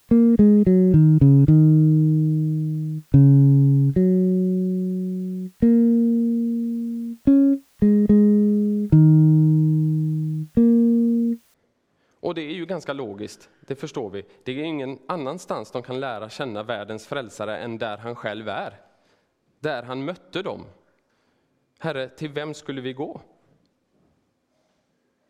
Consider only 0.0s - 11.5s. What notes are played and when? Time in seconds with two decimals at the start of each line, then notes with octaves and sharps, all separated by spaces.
0.11 A#3
0.39 G#3
0.67 F#3
0.94 D#3
1.21 C#3
1.48 D#3
3.14 C#3
3.96 F#3
5.62 A#3
7.27 C#4
7.82 G#3
8.09 G#3
8.92 D#3
10.57 A#3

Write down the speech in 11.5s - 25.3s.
Och det är ju ganska logiskt, det förstår vi. Det är ingen annanstans de kan lära känna världens frälsare än där han själv är. Där han mötte dem. Herre, till vem skulle vi gå?